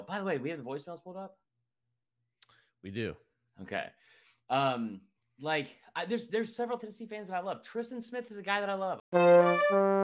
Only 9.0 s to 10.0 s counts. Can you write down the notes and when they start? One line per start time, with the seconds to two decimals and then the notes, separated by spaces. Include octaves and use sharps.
9.14 F3 C5
9.43 D5
9.71 G3